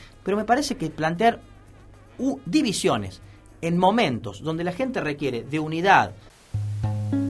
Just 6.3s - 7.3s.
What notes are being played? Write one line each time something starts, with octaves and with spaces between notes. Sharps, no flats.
G#2
G#2
C#4